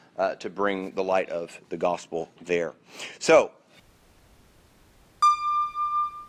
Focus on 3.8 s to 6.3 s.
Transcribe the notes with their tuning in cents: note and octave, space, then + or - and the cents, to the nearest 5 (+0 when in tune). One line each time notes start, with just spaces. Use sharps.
D6 +30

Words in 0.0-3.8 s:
uh, to bring the light of the gospel there. So,